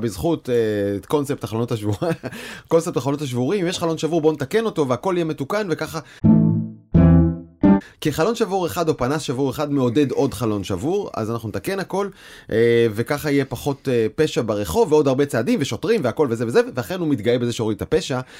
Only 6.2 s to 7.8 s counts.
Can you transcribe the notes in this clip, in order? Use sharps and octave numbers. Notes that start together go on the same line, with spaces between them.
A2 E3 A3 D4
E2 E3 G3 C4
G3 D4